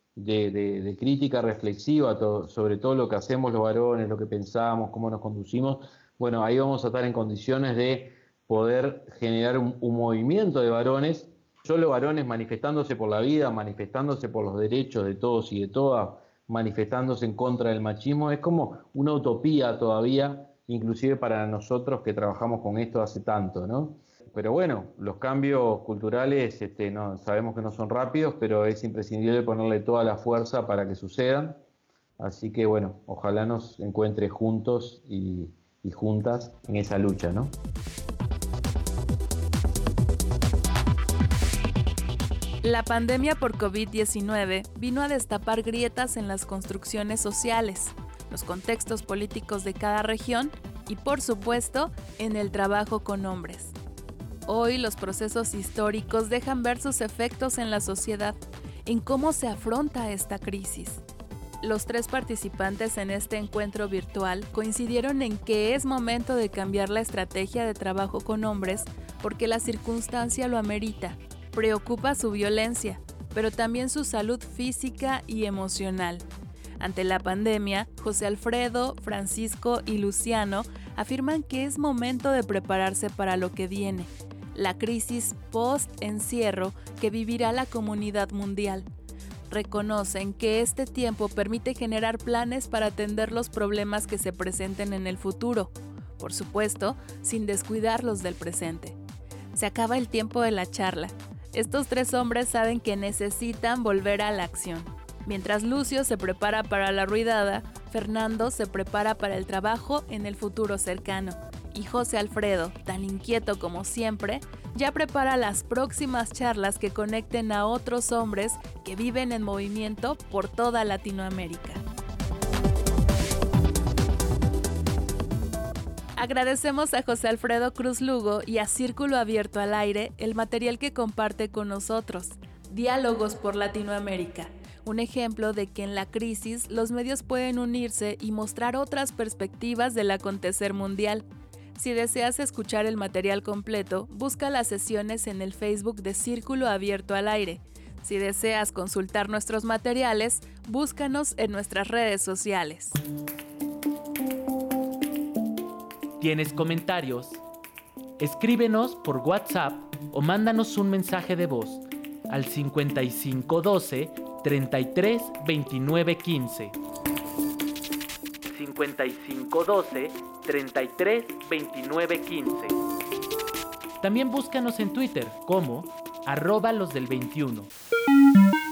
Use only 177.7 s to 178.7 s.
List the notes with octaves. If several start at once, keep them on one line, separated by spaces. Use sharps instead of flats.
A#4
C#4
G3
D#4